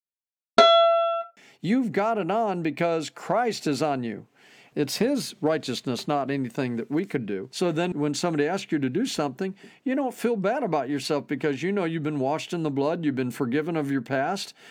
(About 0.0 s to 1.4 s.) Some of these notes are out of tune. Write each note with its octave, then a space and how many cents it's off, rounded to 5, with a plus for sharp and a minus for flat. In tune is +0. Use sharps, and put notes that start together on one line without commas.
E5 +35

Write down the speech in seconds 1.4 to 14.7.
you've got it on because Christ is on you. It's His righteousness, not anything that we could do. So then when somebody asks you to do something, you don't feel bad about yourself because you know you've been washed in the blood, you've been forgiven of your past,